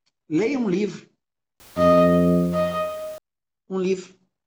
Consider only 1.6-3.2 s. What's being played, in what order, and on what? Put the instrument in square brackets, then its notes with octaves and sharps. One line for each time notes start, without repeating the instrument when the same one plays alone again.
[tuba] F2 [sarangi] D#5
[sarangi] D#5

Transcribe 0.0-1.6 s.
leiam um livro,